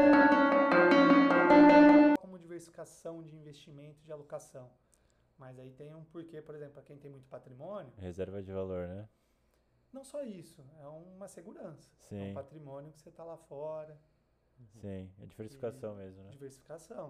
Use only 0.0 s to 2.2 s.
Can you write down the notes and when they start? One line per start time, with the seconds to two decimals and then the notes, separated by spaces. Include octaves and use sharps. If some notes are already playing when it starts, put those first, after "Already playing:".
Already playing: D4 C#5
0.13 C#4
0.32 C#4
0.52 C#4
0.72 F3
0.91 C#4
1.10 C#4
1.30 F3
1.50 D4
1.69 D4
1.89 D4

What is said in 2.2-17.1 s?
como diversificação de investimento e de alocação, mas aí tem um porquê, por exemplo, para quem tem muito patrimônio, Reserva de valor, né? não só isso, é uma segurança. É Sim. um patrimônio que você está lá fora, Sim. É diversificação mesmo, né? diversificação,